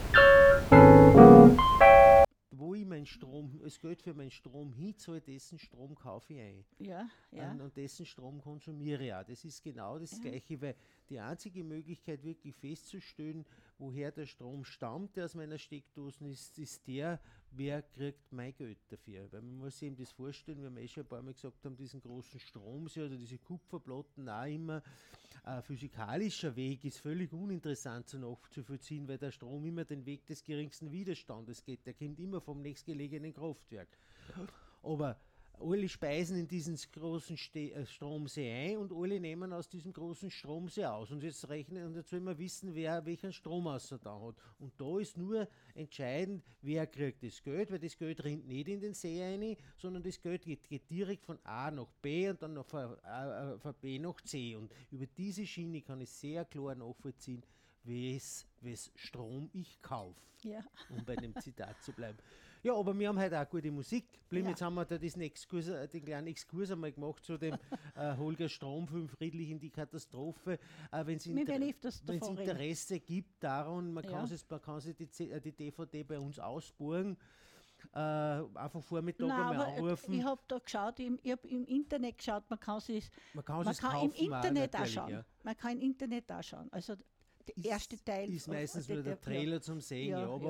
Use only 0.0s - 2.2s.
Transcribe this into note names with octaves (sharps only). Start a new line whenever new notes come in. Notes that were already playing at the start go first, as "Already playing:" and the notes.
C#5 E6 F6 G6 A6
G#1 C#4 A4 B4 C7
C#3 F3 G3 A#3 B3
C6
C#5 E5 G5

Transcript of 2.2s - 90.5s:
wo ich meinen Strom, es Geld für meinen Strom hinzahle, dessen Strom kaufe ich ein. Ja, ja. Und, und dessen Strom konsumiere ich auch. Das ist genau das ja. Gleiche, weil die einzige Möglichkeit wirklich festzustellen, woher der Strom stammt, der aus meiner Steckdose ist, ist der, wer kriegt mein Geld dafür. Weil man muss sich eben das vorstellen, wir eh schon ein paar Mal gesagt haben, diesen großen Stromsee oder diese Kupferplatten auch immer, ein physikalischer Weg ist völlig uninteressant zu nachzuvollziehen, weil der Strom immer den Weg des geringsten Widerstandes geht. Der kommt immer vom nächstgelegenen Kraftwerk. Aber alle speisen in diesen großen äh, Stromsee ein und alle nehmen aus diesem großen Stromsee aus. Und jetzt rechnen, und jetzt will man wissen, wer welchen Stromausser da hat. Und da ist nur entscheidend, wer kriegt das Geld, weil das Geld rinnt nicht in den See ein, sondern das Geld geht, geht direkt von A nach B und dann noch von, äh, von B nach C. Und über diese Schiene kann ich sehr klar nachvollziehen, wes, wes Strom ich kaufe. Ja. Um bei dem Zitat zu bleiben. Ja, aber wir haben heute auch gute Musik. ja. Jetzt haben wir da diesen Exkurs, äh, den kleinen Exkurs einmal gemacht zu dem äh, Holger Stromfilm Friedlich in die Katastrophe. Äh, Wenn es Inter Interesse gibt daran, man, kann, es, man kann sich die, äh, die DVD bei uns ausborgen. Äh, einfach Vormittag Nein, einmal anrufen. Ich habe da geschaut, ich, ich habe im Internet geschaut, man kann es man kann, man kann im Internet auch schauen. Ja. Man kann im Internet auch schauen. Also der erste Teil. Ist meistens nur der, Trailer zum Sehen, ja, ja aber ja.